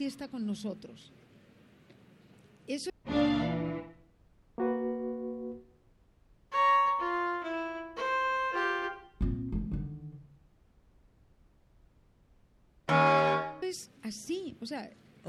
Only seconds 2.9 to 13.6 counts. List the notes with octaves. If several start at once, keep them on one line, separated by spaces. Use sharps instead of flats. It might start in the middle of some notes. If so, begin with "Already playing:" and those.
C#2 A#2 C#3 D4 F5
E3
A#3 F#4 B4
C#5 A#5
F4
E4
C5
F4 G4
A#2 C4
E3 G#3
D3 D#3
D#2 C#4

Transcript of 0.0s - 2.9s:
está con nosotros. Eso